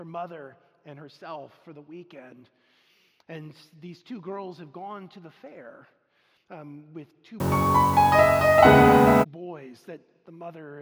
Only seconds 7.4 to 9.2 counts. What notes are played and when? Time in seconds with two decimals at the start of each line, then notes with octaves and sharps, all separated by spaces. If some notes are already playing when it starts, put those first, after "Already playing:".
Already playing: F#1 E2 C#3 F#3
7.52 C#6
7.74 B5
7.97 G#5
8.12 D#5
8.19 E5
8.41 D#5
8.58 E5
8.62 E1 D#2 C#3 G#3 B3 F#5
9.07 E5